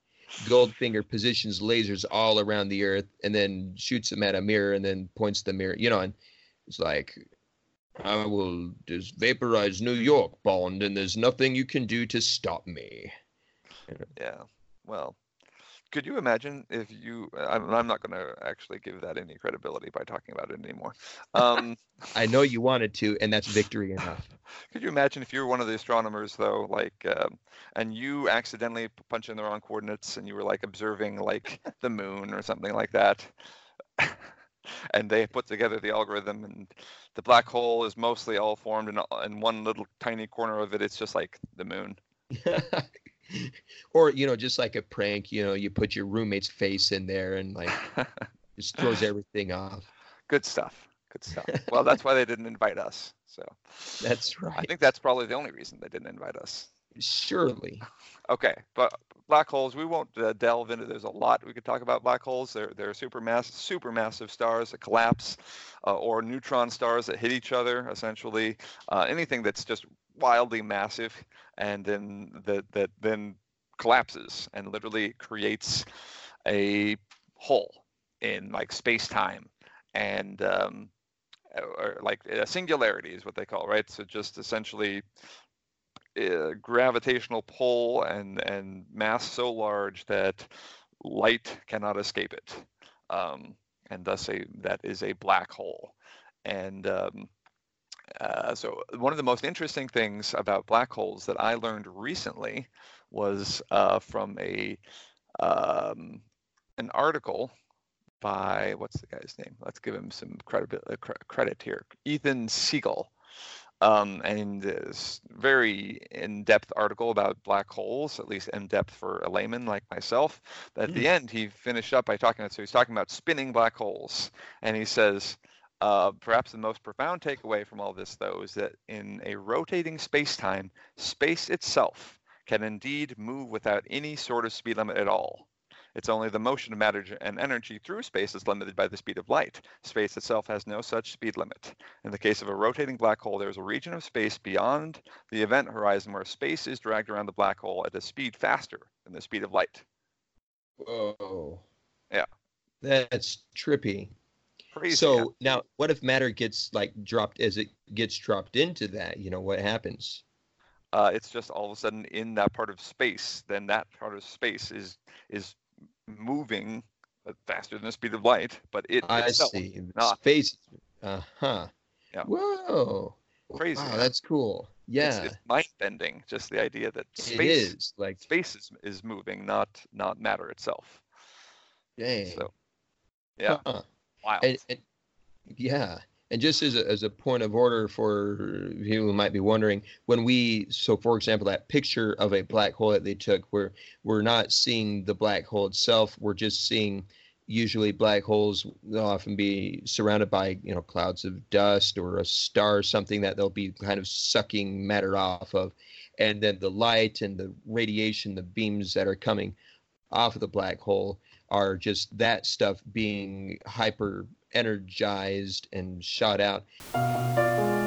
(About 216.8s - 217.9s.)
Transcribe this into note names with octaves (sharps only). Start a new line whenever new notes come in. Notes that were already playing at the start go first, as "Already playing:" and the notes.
B2 F5
B2
F4 D5
G#3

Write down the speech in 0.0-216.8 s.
Goldfinger positions lasers all around the Earth and then shoots them at a mirror and then points the mirror, you know, and it's like, I will just vaporize New York, Bond, and there's nothing you can do to stop me. Yeah. Well, could you imagine if you? I'm, I'm not going to actually give that any credibility by talking about it anymore. Um, I know you wanted to, and that's victory enough. could you imagine if you were one of the astronomers, though, like, um, and you accidentally punch in the wrong coordinates, and you were like observing like the moon or something like that, and they put together the algorithm, and the black hole is mostly all formed in in one little tiny corner of it. It's just like the moon. or, you know, just like a prank, you know, you put your roommate's face in there and like just throws everything off. Good stuff. Good stuff. Well, that's why they didn't invite us. So. That's right. I think that's probably the only reason they didn't invite us. Surely. Okay, but black holes we won't uh, delve into. There's a lot we could talk about black holes. They're they're supermass supermassive stars that collapse, uh, or neutron stars that hit each other. Essentially, uh, anything that's just wildly massive and then that that then collapses and literally creates a hole in like space time and um, or like a singularity is what they call right so just essentially a gravitational pull and and mass so large that light cannot escape it um, and thus a that is a black hole and um, uh, so one of the most interesting things about black holes that I learned recently was uh, from a um, an article by what's the guy's name? Let's give him some credit uh, credit here. Ethan Siegel. Um, and this very in-depth article about black holes, at least in-depth for a layman like myself. At mm. the end, he finished up by talking. about So he's talking about spinning black holes, and he says, uh, perhaps the most profound takeaway from all this, though, is that in a rotating space-time, space itself can indeed move without any sort of speed limit at all. It's only the motion of matter and energy through space is limited by the speed of light. Space itself has no such speed limit. In the case of a rotating black hole, there is a region of space beyond the event horizon where space is dragged around the black hole at a speed faster than the speed of light. Whoa. Yeah. That's trippy. Crazy. So now, what if matter gets like dropped as it gets dropped into that? You know what happens? Uh, it's just all of a sudden in that part of space. Then that part of space is is moving faster than the speed of light, but it I itself, see. Not. Space. Uh huh. Yeah. Whoa. Crazy. Wow, that's cool. Yeah. It's, it's mind bending. Just the idea that space is like space is, is moving, not not matter itself. Dang. So. Yeah. Huh. Wow. And, and, yeah. And just as a, as a point of order for you who might be wondering, when we, so for example, that picture of a black hole that they took, where we're not seeing the black hole itself, we're just seeing usually black holes they'll often be surrounded by you know clouds of dust or a star or something that they'll be kind of sucking matter off of. And then the light and the radiation the beams that are coming off of the black hole are just that stuff being hyper energized and shot out